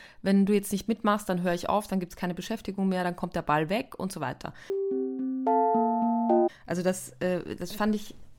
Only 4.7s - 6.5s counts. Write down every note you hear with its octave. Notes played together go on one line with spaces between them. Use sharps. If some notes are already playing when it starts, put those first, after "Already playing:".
Already playing: G4
C4
C4
A4 F5 A5
A#3
A#3
F4 D#5 G5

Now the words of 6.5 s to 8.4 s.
Also das, äh, das fand ich